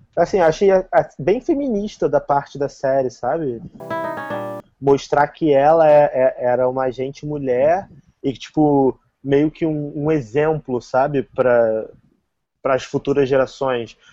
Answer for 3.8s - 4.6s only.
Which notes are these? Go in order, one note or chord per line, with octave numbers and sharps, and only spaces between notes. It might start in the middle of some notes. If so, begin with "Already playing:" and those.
Already playing: C3 E3 G3
E4
D#4
C#4
A#2 G3 D4